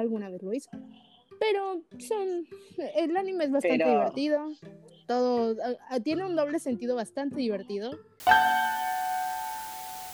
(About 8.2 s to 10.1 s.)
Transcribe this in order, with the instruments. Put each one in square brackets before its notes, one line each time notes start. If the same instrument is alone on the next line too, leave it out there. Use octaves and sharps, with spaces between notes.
[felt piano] F#5 A5 G6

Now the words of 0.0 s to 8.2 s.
alguna vez lo hizo. Pero son el anime es bastante divertido. Todo tiene un doble sentido bastante divertido,